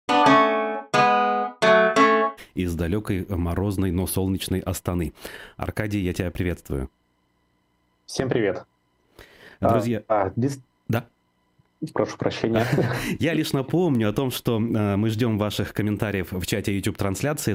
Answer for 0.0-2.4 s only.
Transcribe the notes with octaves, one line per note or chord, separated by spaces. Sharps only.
B3 D4
A3 C#4
G#3 B3
F#3 A3
A3 C#4